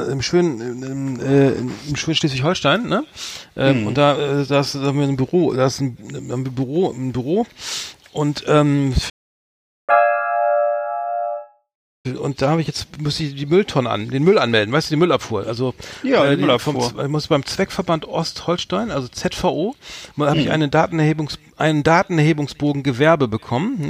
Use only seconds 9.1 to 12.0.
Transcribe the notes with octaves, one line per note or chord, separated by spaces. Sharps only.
D5 F5 G#5 E6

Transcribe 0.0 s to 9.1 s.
im schönen, im, äh, im schönen Schleswig-Holstein, ne? Ähm, hm. Und da, äh, da ist, da haben wir ein Büro, da ist ein, ein Büro, ein Büro und, ähm,